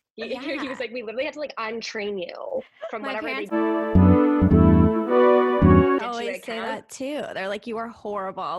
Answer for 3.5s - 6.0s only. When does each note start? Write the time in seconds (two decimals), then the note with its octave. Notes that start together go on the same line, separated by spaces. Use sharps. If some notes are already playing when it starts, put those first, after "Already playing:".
Already playing: A3 E4 A4 D5
3.95 F#2 B3 D4 A4
4.42 F#2
4.50 E2 G2 A3 E4 A4
5.06 B3 F#4 B4 D5
5.62 E2 G2 C#4 F#4 C#5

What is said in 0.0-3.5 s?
he, Yeah. he was like, we literally had to like untrain you from My whatever they parents